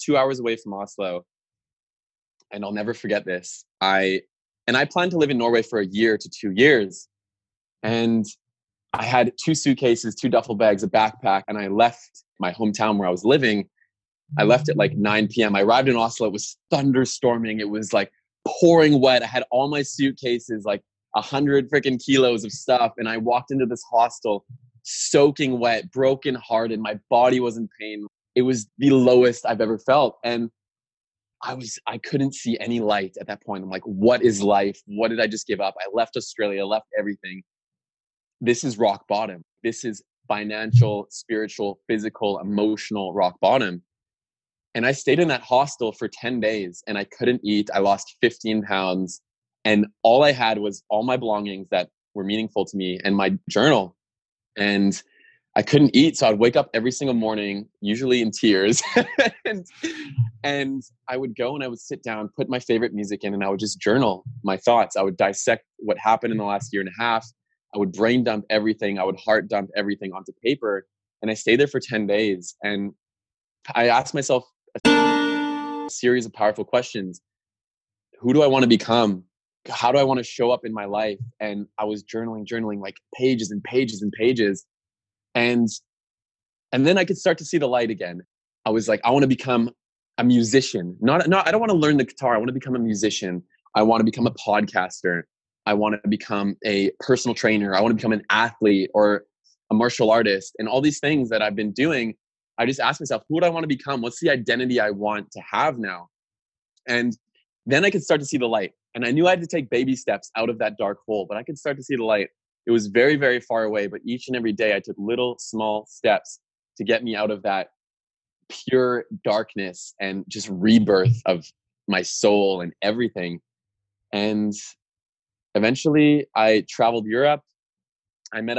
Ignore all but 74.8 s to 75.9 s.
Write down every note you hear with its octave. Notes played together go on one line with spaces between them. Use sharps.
D4 A#4 A5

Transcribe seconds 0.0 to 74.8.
two hours away from Oslo. And I'll never forget this. I and I planned to live in Norway for a year to two years. And I had two suitcases, two duffel bags, a backpack, and I left my hometown where I was living I left at like 9 p.m. I arrived in Oslo. It was thunderstorming. It was like pouring wet. I had all my suitcases, like a hundred freaking kilos of stuff. And I walked into this hostel soaking wet, broken hearted. My body was in pain. It was the lowest I've ever felt. And I was, I couldn't see any light at that point. I'm like, what is life? What did I just give up? I left Australia, left everything. This is rock bottom. This is financial, spiritual, physical, emotional rock bottom. And I stayed in that hostel for 10 days and I couldn't eat. I lost 15 pounds. And all I had was all my belongings that were meaningful to me and my journal. And I couldn't eat. So I'd wake up every single morning, usually in tears. and, and I would go and I would sit down, put my favorite music in, and I would just journal my thoughts. I would dissect what happened in the last year and a half. I would brain dump everything. I would heart dump everything onto paper. And I stayed there for 10 days. And I asked myself a